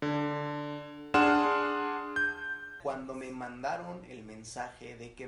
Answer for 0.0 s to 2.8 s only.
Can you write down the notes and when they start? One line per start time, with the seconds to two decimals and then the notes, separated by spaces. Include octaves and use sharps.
0.02 D3
1.14 D4 G#4 F#5 C6 F6 E7
2.16 G6